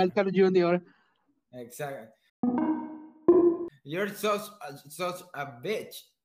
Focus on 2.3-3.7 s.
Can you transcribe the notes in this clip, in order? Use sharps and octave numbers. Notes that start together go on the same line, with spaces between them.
B3
D#4
F4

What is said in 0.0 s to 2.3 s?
Walter Jr. Exacto.